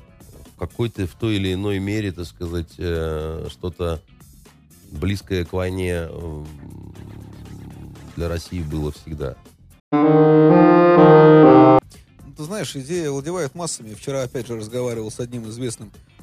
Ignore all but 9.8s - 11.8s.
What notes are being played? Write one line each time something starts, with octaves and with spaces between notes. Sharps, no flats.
D3
D#3
F3
D#3
C3